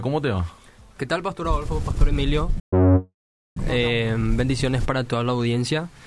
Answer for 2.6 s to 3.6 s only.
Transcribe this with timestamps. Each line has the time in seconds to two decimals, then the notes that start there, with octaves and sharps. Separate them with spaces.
2.72 F#2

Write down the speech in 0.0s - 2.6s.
¿Cómo te va? ¿Qué tal, Pastor Adolfo, Pastor Emilio?